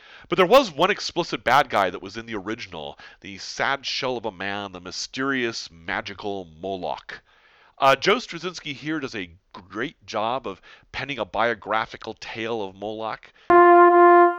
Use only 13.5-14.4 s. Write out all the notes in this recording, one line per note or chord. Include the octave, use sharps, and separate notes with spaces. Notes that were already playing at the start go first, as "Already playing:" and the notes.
Already playing: F4
F4